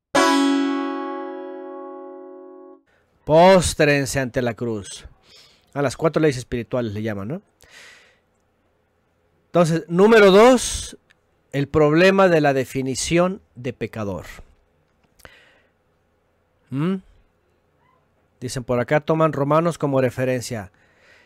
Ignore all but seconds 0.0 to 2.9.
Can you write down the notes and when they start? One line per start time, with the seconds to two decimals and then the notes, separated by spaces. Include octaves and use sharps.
0.15 C#4 E4 F#4